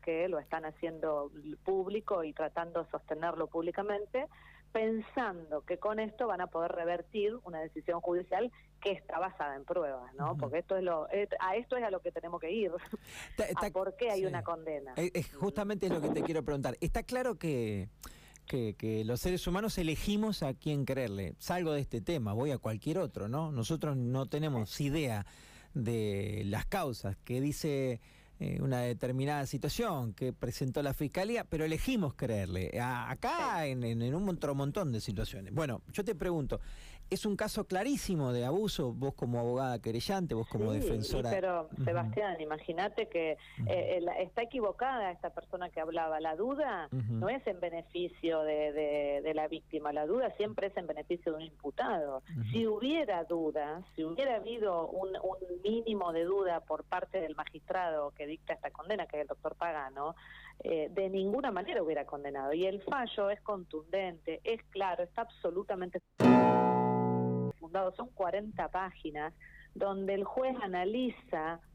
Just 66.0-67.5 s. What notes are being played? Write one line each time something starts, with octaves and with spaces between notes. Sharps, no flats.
B1 B2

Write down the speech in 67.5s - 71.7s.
fundado, son 40 páginas donde el juez analiza